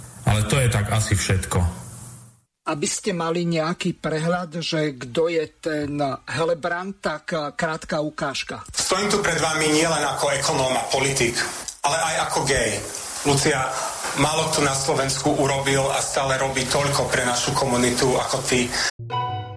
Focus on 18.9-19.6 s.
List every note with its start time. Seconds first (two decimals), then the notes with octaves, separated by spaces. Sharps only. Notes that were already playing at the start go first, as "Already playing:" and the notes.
18.99 A#2
19.10 B2 B4 F#5 B5
19.29 G#2